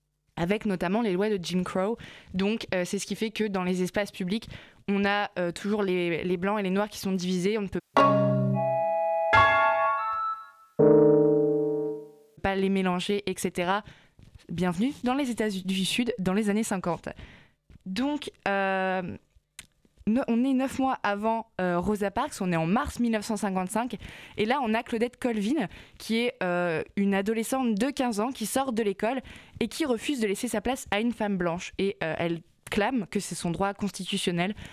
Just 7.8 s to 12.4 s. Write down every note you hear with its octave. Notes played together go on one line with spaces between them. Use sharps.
C3 G3 C#4 C#5 D#5
E5 G#5
A5 C#6 F6 G#6 C7
E6
D#3 A3 D4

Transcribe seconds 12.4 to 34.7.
pas les mélanger, etc. Bienvenue dans les États du Sud dans les années 50. Donc euh, on est neuf mois avant Rosa Parks, on est en mars 1955, et là on a Claudette Colvin, qui est une adolescente de 15 ans qui sort de l'école et qui refuse de laisser sa place à une femme blanche. Et elle clame que c'est son droit constitutionnel.